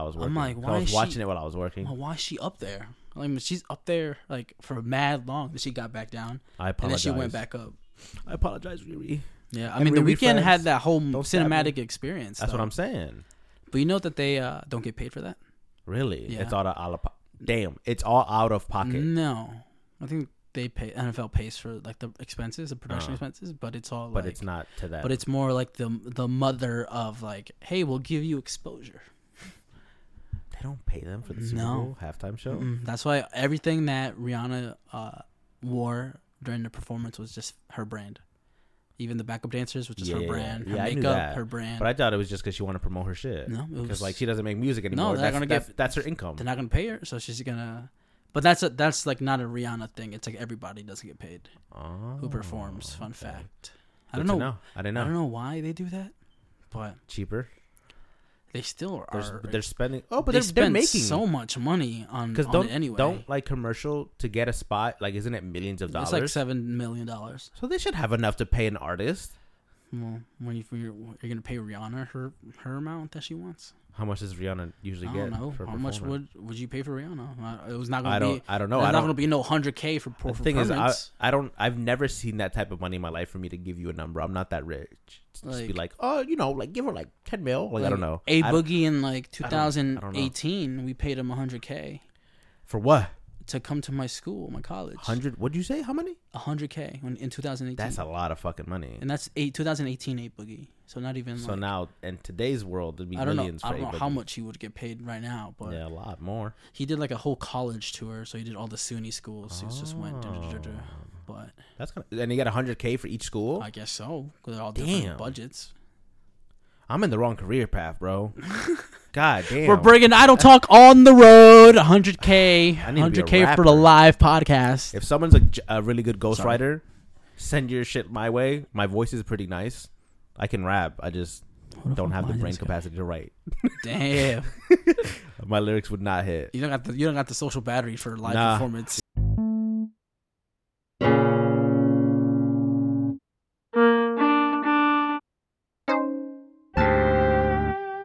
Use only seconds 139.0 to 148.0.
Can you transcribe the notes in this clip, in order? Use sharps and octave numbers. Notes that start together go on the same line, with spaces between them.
G#1
A3
A#2 C#3 E3 C#4 B4 C#5
A#3
D4
D4
C#4 D#4 C5
D2 G#2 G4 C5 A5 A6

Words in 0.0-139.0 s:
I was working. I'm like, why I was is she- watching it while I was working. well, why is she up there? I mean, she's up there like for mad long. Then she got back down, I apologize. and then she went back up. I apologize, Riri. Yeah, I And mean, the Riri Weeknd had that whole don't stab me. cinematic experience. That's though. what I'm saying. But you know that they uh, don't get paid for that. Really? Yeah. It's all out of po- damn. It's all out of pocket. No, I think they pay. NFL pays for like the expenses, the production Uh. expenses, but it's all. but like, it's not to that. But it's more like the the mother of like, hey, we'll give you exposure. they don't pay them for the Super No. Bowl halftime show. Mm-mm. That's why everything that Rihanna uh, wore during the performance was just her brand. Even the backup dancers, which is Yeah, her brand, her yeah, makeup, her brand. But I thought it was just because she wanted to promote her shit. no, Because like she doesn't make music anymore. No, they're that's, gonna that's, get- that's her income. they're not gonna pay her, so she's gonna. But that's a, that's like not a Rihanna thing. It's like everybody doesn't get paid Oh, who performs. Fun oh, okay. fact. I don't to know, I don't know. I don't know why they do that, but Cheaper. They still There's, are. they're spending. Oh, but they they're, they're spend making so much money on, Because don't it anyway. don't like commercial to get a spot. Like, isn't it millions of dollars? it's like seven million dollars. so they should have enough to pay an artist. Well, when you you're, you're gonna pay Rihanna her her amount that she wants. How much does Rihanna usually I get? don't know how much would would you pay for Rihanna? Uh, It was not gonna I don't. be. I don't know. There's I not don't. gonna be no hundred k for for the thing is, I. I don't. I've never seen that type of money in my life for me to give you a number. I'm not that rich. Just be Like- like, oh, you know, like give her like ten mil. Like, I don't know. A Boogie in like I don't- I don't 2018, we paid him hundred k for what? To come to my school, my college. Hundred? What'd you say? How many? hundred k in, in 2018. That's a lot of fucking money. and that's eight 2018 A Boogie. So not even. So like, now, in today's world, it'd be I don't know. millions. I don't know A how much he would get paid right now, but Yeah, a lot more. he did like a whole college tour. So he did all the SUNY schools. He just went. duh, duh, duh, duh. Oh. But That's kind of, and you got hundred k for each school. I guess so. 'cause they're all different budgets. I'm in the wrong career path, bro. God damn. We're bringing Idle Talk on the road. 100k, I need to be a 100k for the live podcast. If someone's a really good ghostwriter, send your shit my way. My voice is pretty nice. I can rap. I just don't have the brain capacity to write. Damn, My lyrics would not hit. you don't got the you don't got the social battery for live Nah, performance.